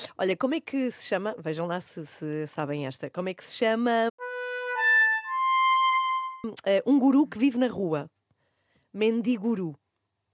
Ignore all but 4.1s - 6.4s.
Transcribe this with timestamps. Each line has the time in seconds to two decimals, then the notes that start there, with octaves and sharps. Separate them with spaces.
4.21 B4
4.77 A5
5.27 C6